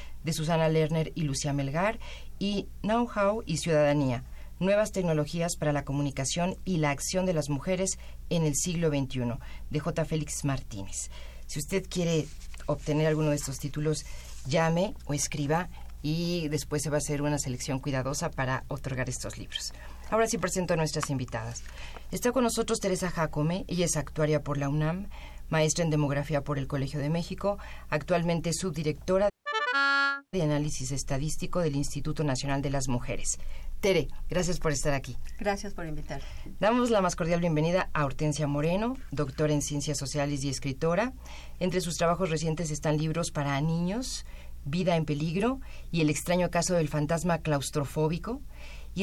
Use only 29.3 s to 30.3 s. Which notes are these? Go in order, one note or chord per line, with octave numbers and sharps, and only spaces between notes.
D5
A4
D5
B4
C#4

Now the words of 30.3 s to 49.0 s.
de análisis estadístico del Instituto Nacional de las Mujeres. Tere, gracias por estar aquí. Gracias por invitar. Damos la más cordial bienvenida a Hortensia Moreno, doctora en Ciencias Sociales y escritora. Entre sus trabajos recientes están libros para niños, Vida en peligro y El extraño caso del fantasma claustrofóbico. Y